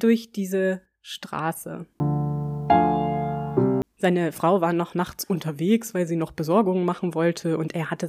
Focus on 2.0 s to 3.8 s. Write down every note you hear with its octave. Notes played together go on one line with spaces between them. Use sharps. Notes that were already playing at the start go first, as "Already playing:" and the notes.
Already playing: D2 D3 F3
D2 D3 F3 F5 G#5
C3 G3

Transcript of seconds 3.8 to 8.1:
Seine Frau war noch nachts unterwegs, weil sie noch Besorgungen machen wollte und er hatte